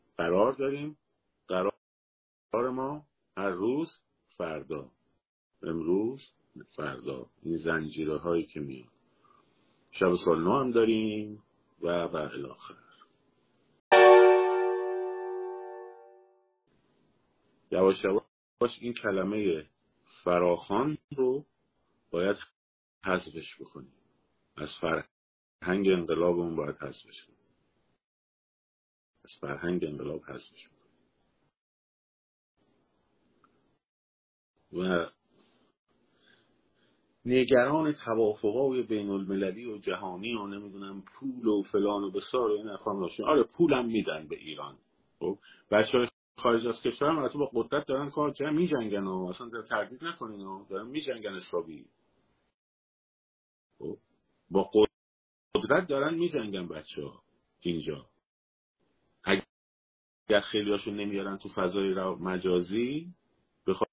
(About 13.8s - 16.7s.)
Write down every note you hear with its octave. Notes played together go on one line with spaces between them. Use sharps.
F#4 A#4 D5 G5 A5